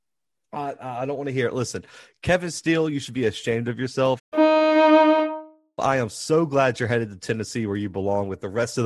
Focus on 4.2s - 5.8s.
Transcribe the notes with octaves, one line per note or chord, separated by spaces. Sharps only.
D#4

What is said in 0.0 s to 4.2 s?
I, I don't want to hear it. Listen, Kevin Steele, you should be ashamed of yourself.